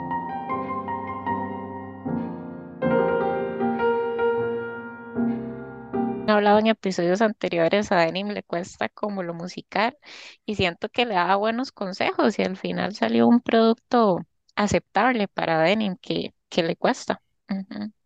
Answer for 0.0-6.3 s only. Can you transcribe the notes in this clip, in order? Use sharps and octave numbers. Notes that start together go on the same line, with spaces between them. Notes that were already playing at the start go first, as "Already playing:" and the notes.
Already playing: F2 D3 F3 C4 A#5
A#5
G5
G2 G3 C4 C6
C6
A#5
C6
G2 G3 C4 A#5
F2 D3 F3 A#3
F2 D3 F3 A#3 C5
A#4
G4
A#4
G4
A#2 A#3 G4
A#4
A#4
A#2 A#3
C2 A#2 G3 A#3
C2 A#2 G3 A#3 G4